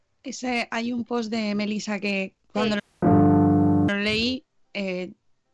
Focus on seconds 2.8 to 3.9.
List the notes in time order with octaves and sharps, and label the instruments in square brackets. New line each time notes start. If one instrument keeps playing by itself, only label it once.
[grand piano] G2 D3 F3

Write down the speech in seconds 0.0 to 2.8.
Ese, hay un post de Melissa que cuando Sí.